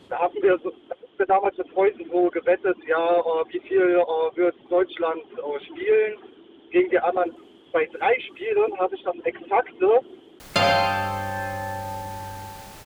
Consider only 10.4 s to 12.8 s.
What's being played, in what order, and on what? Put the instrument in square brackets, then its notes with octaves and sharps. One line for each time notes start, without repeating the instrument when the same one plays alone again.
[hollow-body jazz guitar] G2 [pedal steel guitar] A4 C5 D#5 [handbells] C#5 G5 [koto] F5